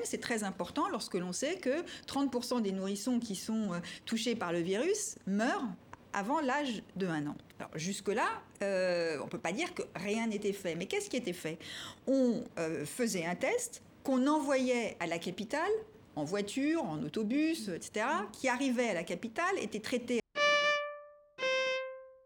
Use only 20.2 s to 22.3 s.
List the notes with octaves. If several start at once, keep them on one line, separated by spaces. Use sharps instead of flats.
D5
C5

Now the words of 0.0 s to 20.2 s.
C'est très important lorsque l'on sait que 30% des nourrissons qui sont euh, touchés par le virus meurent avant l'âge de 1 an. Jusque-là, euh, on ne peut pas dire que rien n'était fait. Mais qu'est-ce qui était fait? On faisait un test qu'on envoyait à la capitale en voiture, en autobus, etc., qui arrivait à la capitale, était traité